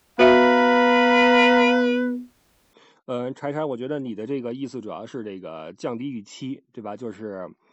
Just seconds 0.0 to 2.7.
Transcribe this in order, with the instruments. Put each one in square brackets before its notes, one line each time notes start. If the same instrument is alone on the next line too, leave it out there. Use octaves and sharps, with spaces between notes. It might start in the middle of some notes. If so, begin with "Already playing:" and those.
[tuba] B3 [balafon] F#4 E5 [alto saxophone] B4 [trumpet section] F5 A#5 B5